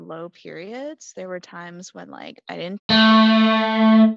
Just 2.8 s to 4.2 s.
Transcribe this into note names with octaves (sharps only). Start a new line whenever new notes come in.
A3